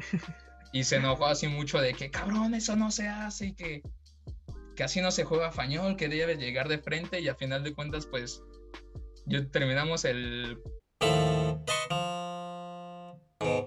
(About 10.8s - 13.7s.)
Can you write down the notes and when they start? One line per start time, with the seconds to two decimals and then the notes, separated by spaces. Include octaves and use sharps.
11.01 D#2 A2 F3 A4 A5 B5
11.68 B4 D#5 A5 C6 C#6
11.91 F3
13.41 G#2 B2